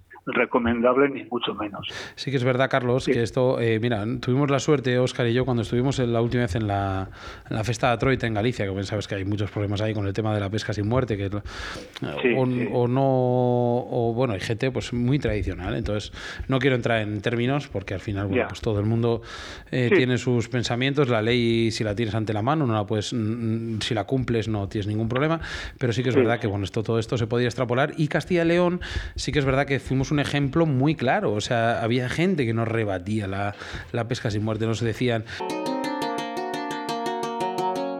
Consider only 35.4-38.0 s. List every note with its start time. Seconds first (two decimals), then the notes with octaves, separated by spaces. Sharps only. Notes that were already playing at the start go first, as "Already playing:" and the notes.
Already playing: F#3 A3 C4
35.50 D#4
35.66 C4
35.84 D4
36.02 A#3
36.18 A#3
36.37 F#4
36.54 D4
36.71 A#3
36.89 A#3
37.06 F#4
37.23 A#3
37.40 F#3
37.58 F#3
37.76 C#4